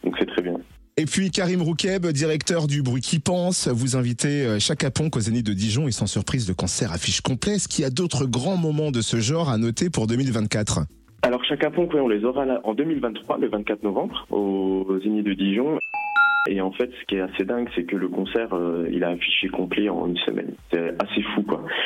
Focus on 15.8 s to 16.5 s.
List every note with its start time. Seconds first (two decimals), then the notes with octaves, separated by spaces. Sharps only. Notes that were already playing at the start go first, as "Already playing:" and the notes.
Already playing: E7
15.94 G#5
16.16 F6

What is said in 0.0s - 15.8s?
Donc c'est très bien. Et puis Karim Roukeb, directeur du Bruit qui pense, vous invitez chaque Ponk au Zénith de Dijon et sans surprise le concert affiche complet. Est-ce qu'il y a d'autres grands moments de ce genre à noter pour 2024 alors chaque on les aura en 2023, le 24 novembre, au Zénith de Dijon.